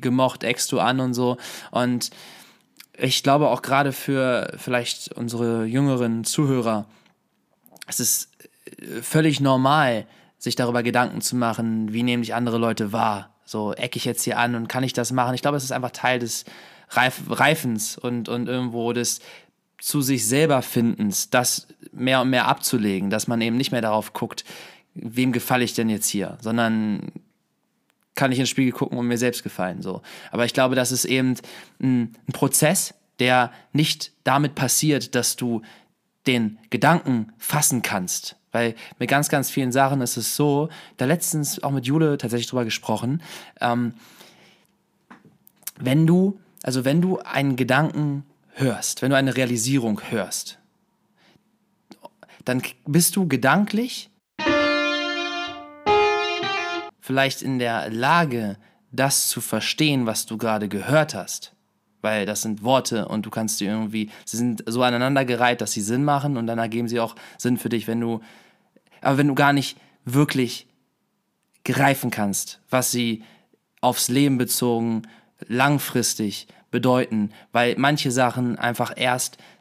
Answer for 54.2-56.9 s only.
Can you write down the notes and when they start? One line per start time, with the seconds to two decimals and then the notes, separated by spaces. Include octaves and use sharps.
54.40 D#4
54.46 D4 F4
55.86 F4 G#4
56.43 G4
56.57 F4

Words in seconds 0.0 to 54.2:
gemocht, eckst du an und so. Und ich glaube auch gerade für vielleicht unsere jüngeren Zuhörer, es ist äh, völlig normal, sich darüber Gedanken zu machen, wie nehmen dich andere Leute wahr. So, ecke ich jetzt hier an und kann ich das machen? Ich glaube, es ist einfach Teil des Reif Reifens und, und irgendwo des zu sich selber Findens, das mehr und mehr abzulegen, dass man eben nicht mehr darauf guckt, wem gefalle ich denn jetzt hier, sondern kann ich ins Spiegel gucken und mir selbst gefallen. So. Aber ich glaube, das ist eben ein, ein Prozess, der nicht damit passiert, dass du den Gedanken fassen kannst. Weil mit ganz, ganz vielen Sachen ist es so, da letztens auch mit Jule tatsächlich drüber gesprochen, ähm, wenn du, also wenn du einen Gedanken hörst, wenn du eine Realisierung hörst, dann bist du gedanklich